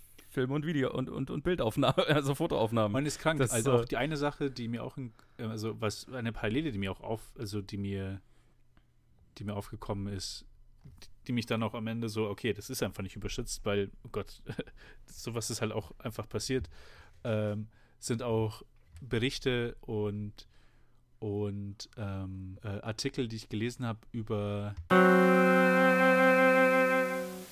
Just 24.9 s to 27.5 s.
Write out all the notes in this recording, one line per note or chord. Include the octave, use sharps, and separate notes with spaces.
F#3 C4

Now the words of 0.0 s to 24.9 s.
Film und Video und, und, und Bildaufnahmen, also Fotoaufnahmen. Man ist krank. Das, also äh, auch die eine Sache, die mir auch, in, äh, also was, eine Parallele, die mir auch auf, also die mir, die mir aufgekommen ist, die, mich dann auch am Ende so, okay, das ist einfach nicht überschützt, weil, oh Gott, sowas ist halt auch einfach passiert, ähm, sind auch Berichte und, und ähm, äh, Artikel, die ich gelesen habe über